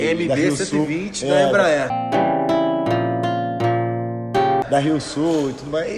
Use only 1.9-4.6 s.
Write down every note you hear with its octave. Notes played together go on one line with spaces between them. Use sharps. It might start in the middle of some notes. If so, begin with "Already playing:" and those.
Already playing: A#2 F3 C4
C#3 E3 G3
E4
A#2 F3
F4
A#2 F3
C#3 F3 G4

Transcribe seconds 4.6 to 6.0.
Da, da, Rio Sul e tudo mais.